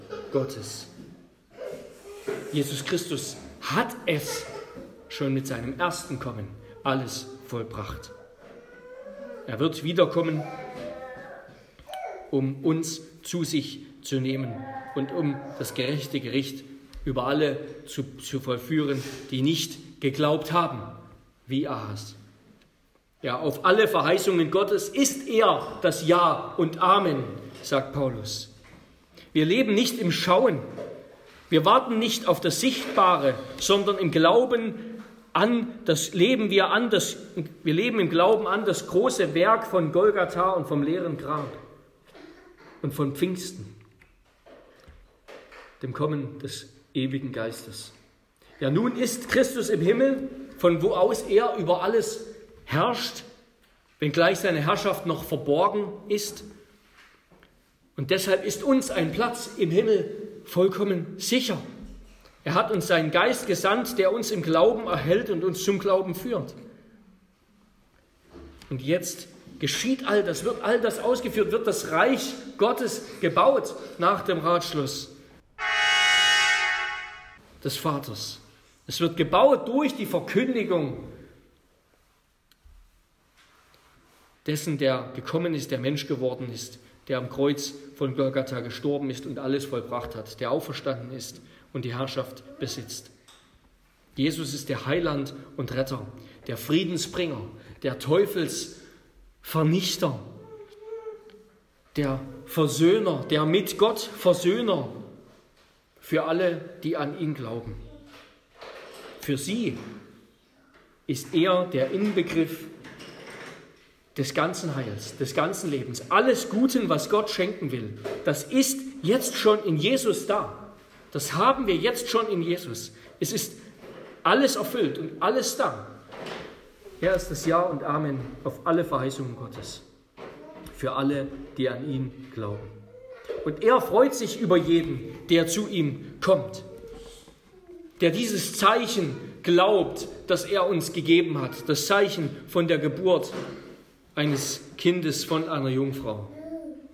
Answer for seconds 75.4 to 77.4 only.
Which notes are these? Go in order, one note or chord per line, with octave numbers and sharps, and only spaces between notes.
A3 F#4 G#4